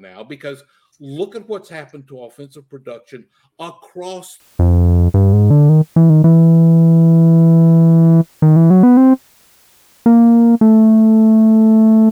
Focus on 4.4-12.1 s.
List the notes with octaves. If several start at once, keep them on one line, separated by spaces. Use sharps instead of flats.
F2
G2
G#2
D3
D#3
E3
D#3
E3
D#3
E3
F#3
B3
C4
A#3
A3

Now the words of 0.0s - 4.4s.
now because look at what's happened to offensive production across